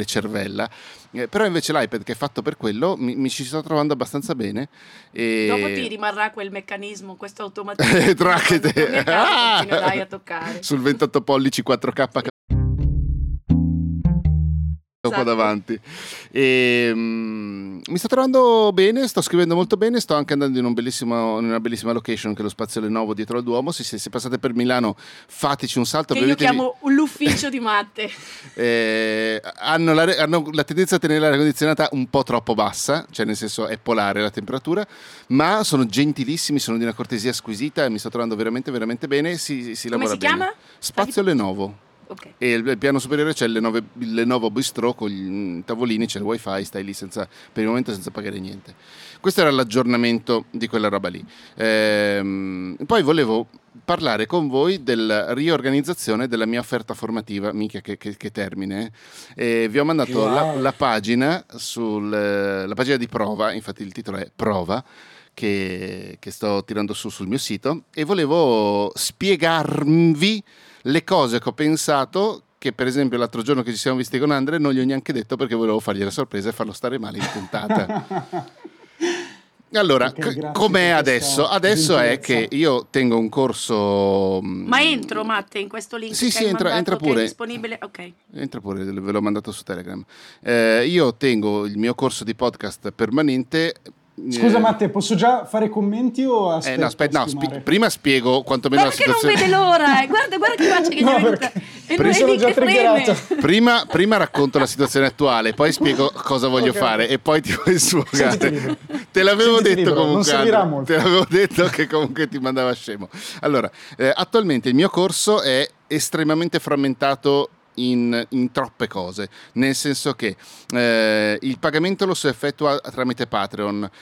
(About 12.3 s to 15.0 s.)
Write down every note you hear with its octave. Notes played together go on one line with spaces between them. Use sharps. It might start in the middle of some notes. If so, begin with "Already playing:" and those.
C2 G2 C3
D1 C2 D3
E2 E3 B3 C#4
C2 D#3 F3
D#2 D#3